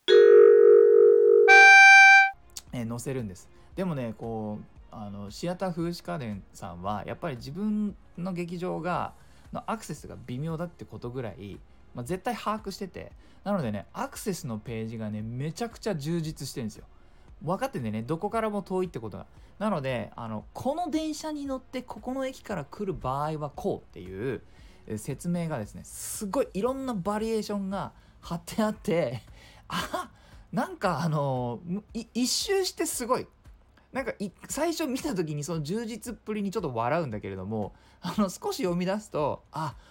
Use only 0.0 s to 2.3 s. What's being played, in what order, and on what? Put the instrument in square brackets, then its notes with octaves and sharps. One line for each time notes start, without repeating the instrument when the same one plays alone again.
[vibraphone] F#4 G#4 A#4
[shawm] G5